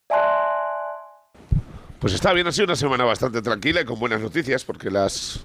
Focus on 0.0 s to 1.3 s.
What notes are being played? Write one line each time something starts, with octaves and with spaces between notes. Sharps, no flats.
D5 E5 G#5 A5 C6 F#6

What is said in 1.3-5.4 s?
Pues está bien, ha sido una semana bastante tranquila y con buenas noticias, porque las